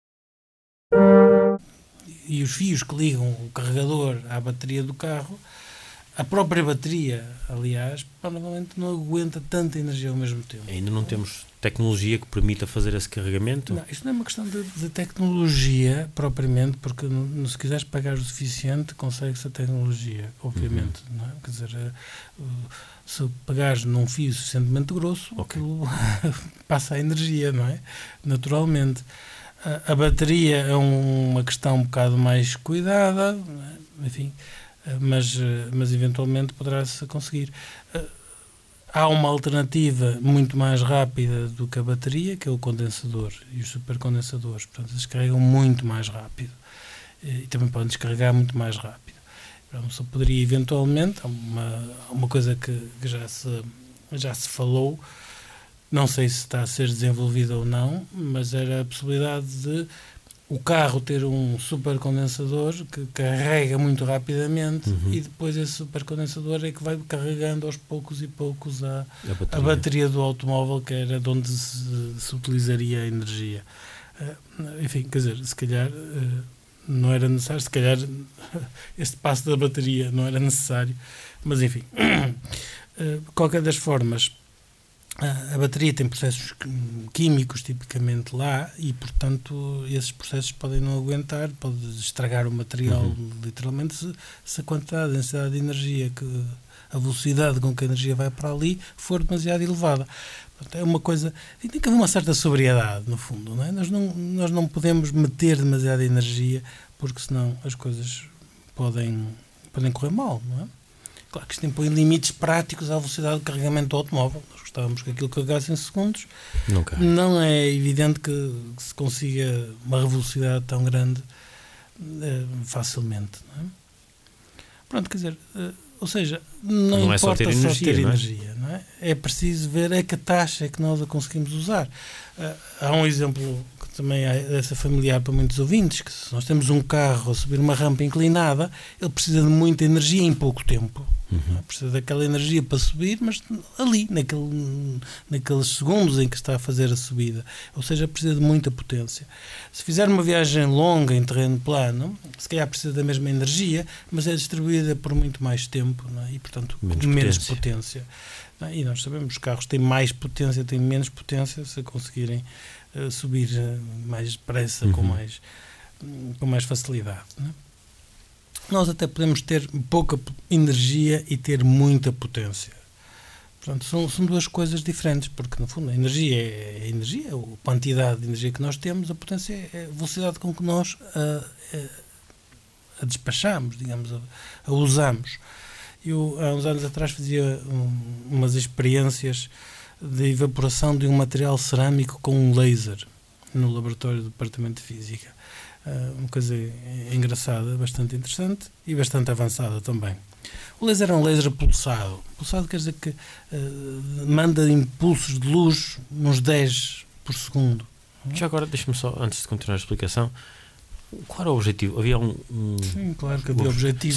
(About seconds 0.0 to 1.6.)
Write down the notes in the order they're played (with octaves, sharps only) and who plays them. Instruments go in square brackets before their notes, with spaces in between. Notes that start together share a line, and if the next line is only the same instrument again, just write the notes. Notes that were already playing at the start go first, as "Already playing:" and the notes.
[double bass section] G3 [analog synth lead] A#4